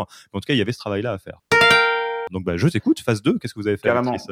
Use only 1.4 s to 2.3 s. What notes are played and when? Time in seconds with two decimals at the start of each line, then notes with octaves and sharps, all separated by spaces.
1.52 A#4
1.61 F5
1.70 G5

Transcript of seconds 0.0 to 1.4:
en tout cas, il y avait ce travail-là à faire.